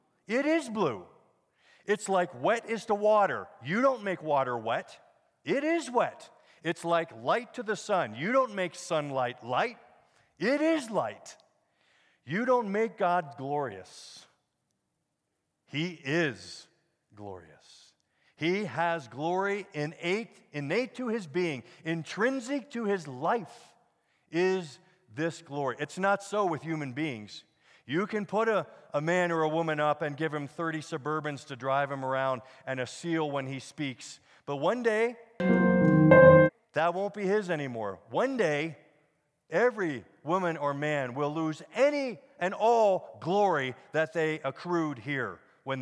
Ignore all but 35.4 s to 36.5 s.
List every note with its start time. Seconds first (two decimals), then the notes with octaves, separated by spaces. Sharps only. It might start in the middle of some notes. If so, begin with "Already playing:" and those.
Already playing: F#3 C5
35.49 A#3
35.81 D#3
36.11 D#3 C5